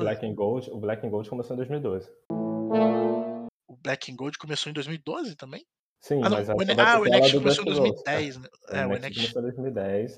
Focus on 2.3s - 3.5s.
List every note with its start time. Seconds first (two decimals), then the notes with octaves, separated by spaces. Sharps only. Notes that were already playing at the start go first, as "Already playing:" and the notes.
Already playing: A2 E3
2.69 A#2 A3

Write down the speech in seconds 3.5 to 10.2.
O Black and Gold começou em 2012 também? Sim, ah, não, mas o, ah, o NXT começou em 2010, né? É, o NXT começou em 2010.